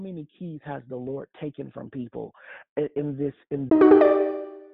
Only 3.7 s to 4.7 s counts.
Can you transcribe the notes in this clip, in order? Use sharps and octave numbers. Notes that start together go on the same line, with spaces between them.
D#4
F#4
G4
D5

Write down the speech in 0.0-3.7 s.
many keys has the Lord taken from people in this in